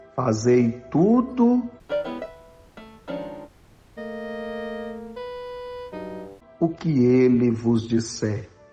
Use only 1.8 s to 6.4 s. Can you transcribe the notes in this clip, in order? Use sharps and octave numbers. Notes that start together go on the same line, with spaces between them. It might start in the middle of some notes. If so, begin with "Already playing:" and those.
D#3 A#4 B4 D5
G#3 B3 E4 G4 C#5
B4 E5
A3
D#3 F3 G#3 C#4 D4
A3 A#3 D#5
B4
G2 F#3 D#4